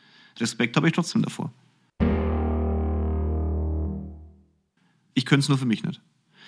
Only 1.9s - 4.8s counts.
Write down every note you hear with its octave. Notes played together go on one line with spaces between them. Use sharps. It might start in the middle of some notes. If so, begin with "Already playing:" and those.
D#2 G3 A#3